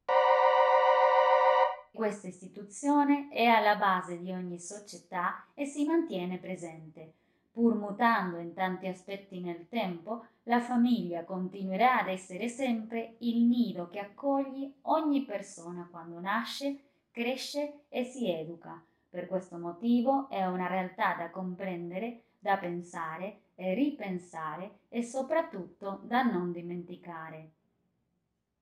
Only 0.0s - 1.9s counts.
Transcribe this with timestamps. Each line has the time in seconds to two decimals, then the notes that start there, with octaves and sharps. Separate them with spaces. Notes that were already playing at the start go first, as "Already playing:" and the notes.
0.09 C5 D5 F#5 A#5 B5